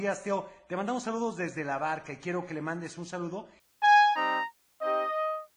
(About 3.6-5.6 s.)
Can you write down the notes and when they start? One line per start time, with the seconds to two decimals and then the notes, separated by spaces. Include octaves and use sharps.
3.82 G#5
4.15 G3 C4 D#4 A#5
4.81 C4 D#4 G4 D#5